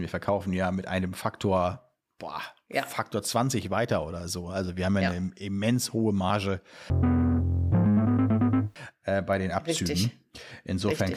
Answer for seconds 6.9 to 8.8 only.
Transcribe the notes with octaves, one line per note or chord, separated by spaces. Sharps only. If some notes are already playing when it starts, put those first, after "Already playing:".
Already playing: F2 C3
B3
G#2 F3
G#3
A3
B3
C4
A3
B3
C4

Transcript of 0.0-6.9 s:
Wir verkaufen ja mit einem Faktor boah, ja. Faktor 20 weiter oder so. Also wir haben ja, ja. eine immens hohe Marge